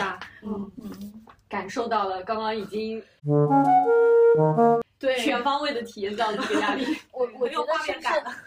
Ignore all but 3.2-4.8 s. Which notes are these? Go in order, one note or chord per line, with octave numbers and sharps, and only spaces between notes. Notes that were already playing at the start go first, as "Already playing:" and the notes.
D3
C#4
F#5
A#4
D#3
A#3